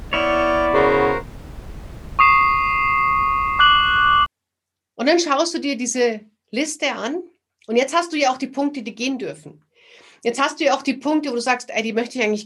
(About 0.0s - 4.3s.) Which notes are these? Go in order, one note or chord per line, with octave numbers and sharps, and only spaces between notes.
B3 E4 C#5 D5 F6 G6
C#3 F#4 A#4 C5
C#6 D#6 C7 E7
D6 F#6 F#7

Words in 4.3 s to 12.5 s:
Und dann schaust du dir diese Liste an und jetzt hast du ja auch die Punkte, die gehen dürfen. Jetzt hast du ja auch die Punkte, wo du sagst, ey, die möchte ich eigentlich